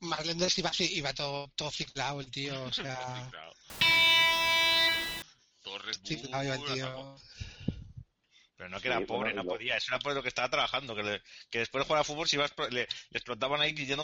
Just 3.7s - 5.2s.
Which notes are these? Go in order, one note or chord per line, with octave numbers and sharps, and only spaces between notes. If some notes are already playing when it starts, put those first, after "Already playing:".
E4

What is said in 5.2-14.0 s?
Torres ciclado iba el tío. Pero no que era Sí, pobre, no podía. Eso era por lo que estaba trabajando. Que, le- que después de jugar a fútbol se iba le, le explotaban ahí yendo